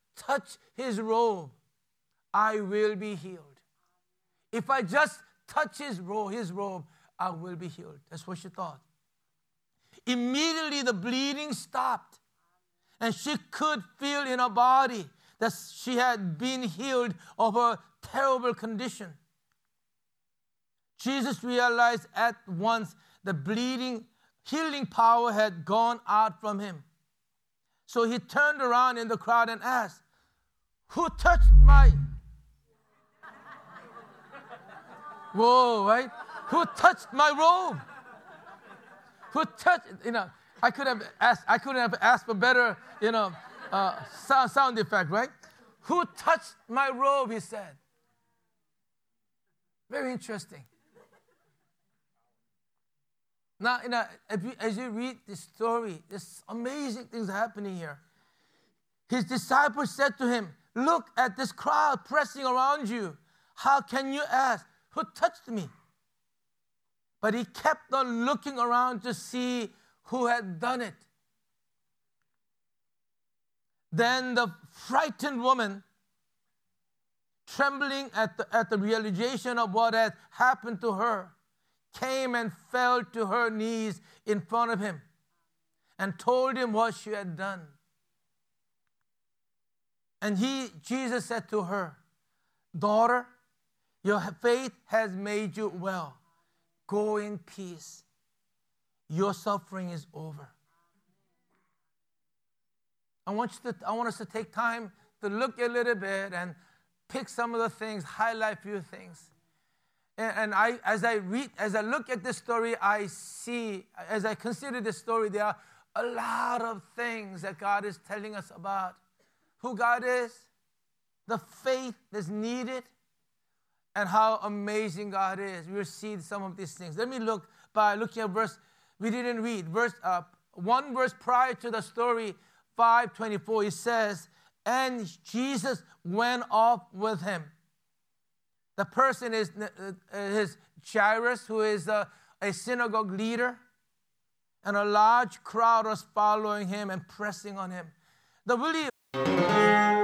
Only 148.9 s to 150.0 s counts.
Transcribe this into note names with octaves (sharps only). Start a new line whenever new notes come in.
C3
F#2
F3
G#3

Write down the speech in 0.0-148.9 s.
touch his robe, I will be healed. If I just touch his robe, his robe, I will be healed. That's what she thought. Immediately the bleeding stopped, and she could feel in her body that she had been healed of her terrible condition. Jesus realized at once the bleeding, healing power had gone out from him. So he turned around in the crowd and asked, Who touched my. Whoa, right? Who touched my robe? Who touched, you know, I could have asked, I couldn't have asked for better, you know, uh, sound, sound effect, right? Who touched my robe? He said. Very interesting. Now, as you read this story, there's amazing things happening here. His disciples said to him, Look at this crowd pressing around you. How can you ask, Who touched me? But he kept on looking around to see who had done it. Then the frightened woman, trembling at the, at the realization of what had happened to her, came and fell to her knees in front of him and told him what she had done. And he, Jesus said to her, Daughter, your faith has made you well. Go in peace. Your suffering is over. I want, you to, I want us to take time to look a little bit and pick some of the things, highlight a few things. And, I, as I read, as I look at this story, I see, as I consider this story, there are a lot of things that God is telling us about who God is, the faith that's needed, and how amazing God is. We'll see some of these things. Let me look by looking at verse, we didn't read, verse, uh, one verse prior to the story 524, it says, And Jesus went off with him. The person is uh, his Jairus, who is a, a synagogue leader, and a large crowd was following him and pressing on him. The really,